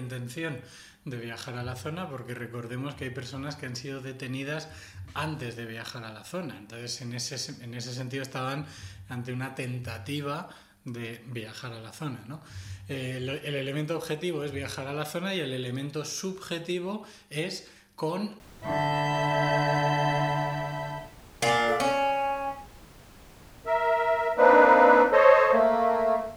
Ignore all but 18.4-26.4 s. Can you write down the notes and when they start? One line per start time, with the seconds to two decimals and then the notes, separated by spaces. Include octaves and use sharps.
18.64 D3 E5 A5 B5 G6
21.42 A#2 D4 F5 G#5
21.67 A4
21.80 C#4 G#5
23.66 A#4 E5
24.37 A#3 C4 D4 D#4 B4
25.12 A4 C5 C#5 D#5
25.52 A3 A#3